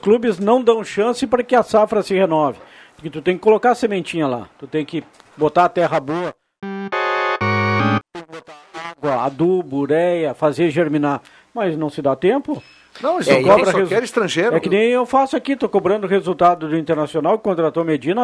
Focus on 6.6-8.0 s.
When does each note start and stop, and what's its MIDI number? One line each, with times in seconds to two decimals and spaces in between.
6.63 6.87 55
6.92 7.36 66
6.92 7.36 68
6.92 7.36 72
6.92 7.36 73
6.92 7.36 75
6.92 7.36 81
7.41 7.80 44
7.41 7.80 66
7.41 7.80 70
7.41 7.80 73
7.41 7.80 85
7.41 7.80 86
7.80 7.98 45
7.80 7.98 56
7.80 7.98 61
7.80 7.98 62
7.80 7.98 79
7.80 7.98 87